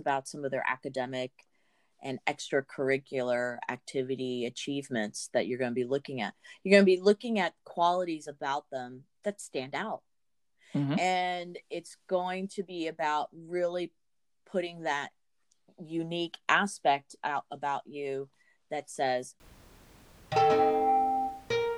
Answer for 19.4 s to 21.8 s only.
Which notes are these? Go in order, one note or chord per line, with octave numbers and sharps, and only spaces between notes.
D#3 A4
C4 D#4
A#4